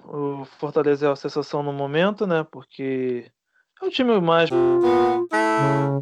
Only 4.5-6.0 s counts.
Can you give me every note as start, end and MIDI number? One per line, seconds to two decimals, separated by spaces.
4.51 4.75 48
4.51 5.23 65
4.83 5.16 46
4.83 5.16 59
5.32 5.86 57
5.32 5.86 64
5.58 5.97 49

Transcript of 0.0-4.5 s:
O Fortaleza é a sensação no momento, né? Porque é um time mais